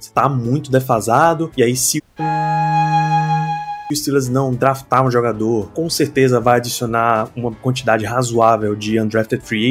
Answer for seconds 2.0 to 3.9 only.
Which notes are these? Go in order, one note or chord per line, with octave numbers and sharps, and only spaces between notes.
D#3 G#5